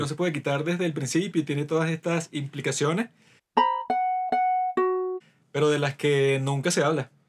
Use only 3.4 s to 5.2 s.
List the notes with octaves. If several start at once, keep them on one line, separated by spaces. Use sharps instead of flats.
C5 A#5 B5
F#5
F#5
F#4